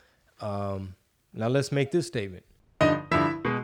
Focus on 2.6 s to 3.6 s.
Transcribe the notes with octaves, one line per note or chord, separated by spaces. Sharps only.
G2 D3 F3 D#4 D#5
G2 D3 F3 E4 E5
B2 G#3